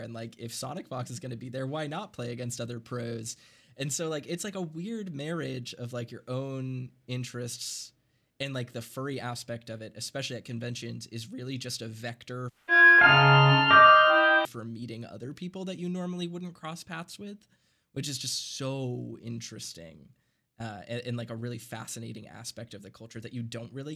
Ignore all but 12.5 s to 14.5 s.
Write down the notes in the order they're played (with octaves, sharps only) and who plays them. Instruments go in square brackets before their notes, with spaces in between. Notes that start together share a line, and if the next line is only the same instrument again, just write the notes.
[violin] F4 [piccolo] G#6
[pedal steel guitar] C#3 D#4 F5 [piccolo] A5 [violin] C6 F6
[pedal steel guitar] D#5 D6 [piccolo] G6
[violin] E4 [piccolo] G5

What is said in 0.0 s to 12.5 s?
And like if Sonic Fox is going to be there why not play against other pros? And so like it's like a weird marriage of like your own interests and like the furry aspect of it especially at conventions is really just a vector